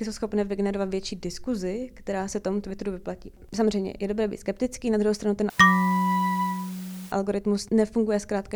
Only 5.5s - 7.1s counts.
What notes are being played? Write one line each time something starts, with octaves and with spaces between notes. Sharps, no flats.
F#3 B5 D6 A#6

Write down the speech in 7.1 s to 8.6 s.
algoritmus nefunguje zkrátka